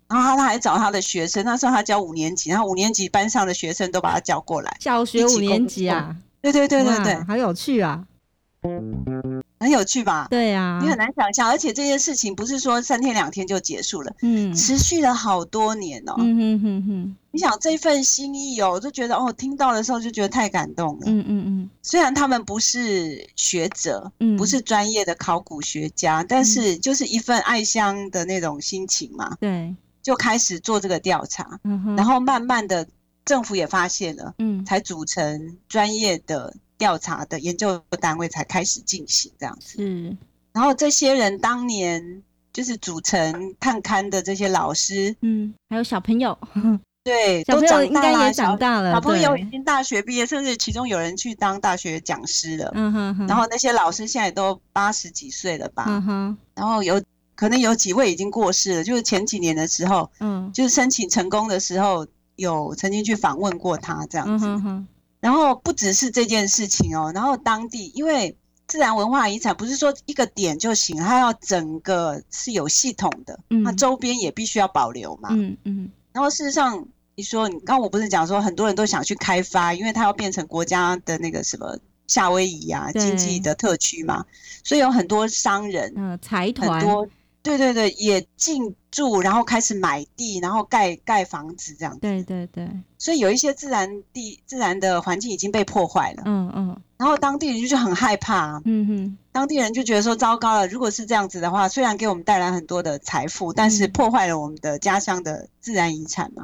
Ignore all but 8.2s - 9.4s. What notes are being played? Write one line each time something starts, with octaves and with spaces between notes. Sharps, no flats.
F3
A2
C2
C3
C3